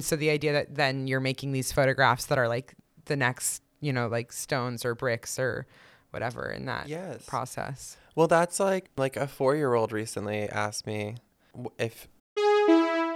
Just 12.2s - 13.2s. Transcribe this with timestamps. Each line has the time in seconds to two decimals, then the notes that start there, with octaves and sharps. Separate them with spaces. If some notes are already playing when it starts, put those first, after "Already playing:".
12.36 G#4
12.68 E4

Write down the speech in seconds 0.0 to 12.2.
so the idea that then you're making these photographs that are like the next, you know, like stones or bricks or whatever in that Yes. process. Well, that's like like a four year old recently asked me if